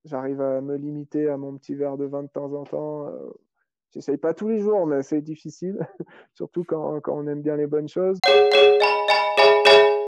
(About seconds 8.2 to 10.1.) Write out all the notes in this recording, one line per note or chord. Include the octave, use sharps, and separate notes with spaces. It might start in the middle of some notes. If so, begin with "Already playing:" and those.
G#4 C#5 F#5
G#4 C#5 F#5
D#5 G#5 B5
D#5 G#5 B5
G#4 C#5 E5 G#5 B5
G#4 C#5 E5 G#5 B5